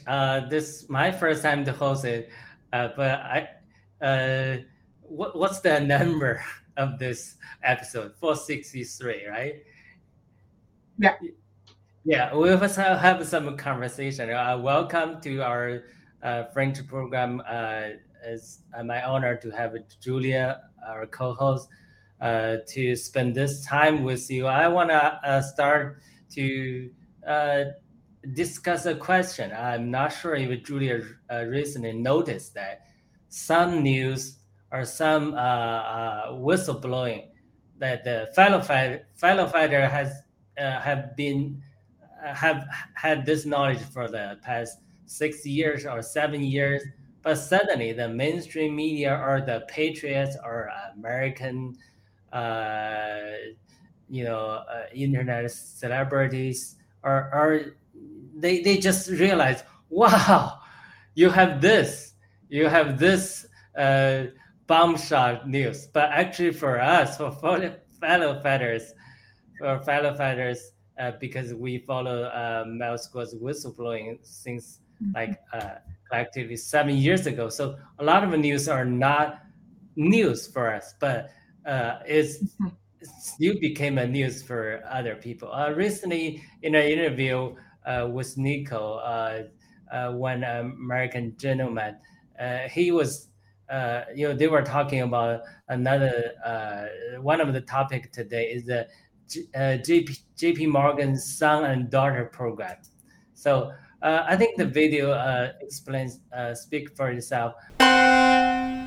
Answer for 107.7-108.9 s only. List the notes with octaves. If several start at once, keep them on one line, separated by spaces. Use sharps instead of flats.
C4 F#5 C6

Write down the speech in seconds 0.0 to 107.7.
Uh, this is my first time to host it, uh, but I, uh, what, what's the number of this episode? 463, right? Yeah. Yeah, we will have some conversation. Uh, welcome to our uh, Fringe program. Uh, it's my honor to have Julia, our co-host, uh, to spend this time with you. I want to uh, start to uh, discuss a question. I'm not sure if Julia uh, recently noticed that some news or some uh, uh, whistleblowing that the fellow fighter, fellow fighter has uh, have been uh, have had this knowledge for the past six years or seven years, but suddenly the mainstream media or the patriots or American, uh, you know, internet celebrities are are they they just realize, wow, you have this, you have this uh, bomb shot news. But actually, for us, for fellow fighters, for fellow fighters, uh, because we follow uh, Miles Guo's whistleblowing since mm-hmm. like uh, collectively seven years ago. So a lot of the news are not news for us, but uh, it's. Mm-hmm. You became a news for other people. Uh, recently, in an interview, with Nico, uh, uh, one American gentleman. he was, you know, they were talking about another one of the topic today is the JP, JP Morgan's son and daughter program. So uh, I think the video uh, explains, uh, speak for itself.